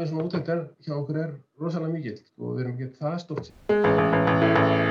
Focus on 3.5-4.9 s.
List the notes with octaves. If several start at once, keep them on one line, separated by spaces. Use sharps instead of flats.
G#3
A1
A1
A1
A1
A2
A1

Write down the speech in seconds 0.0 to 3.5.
við svona útæktar hjá okkur er rosalega mikill og sko. við erum ekki það stórt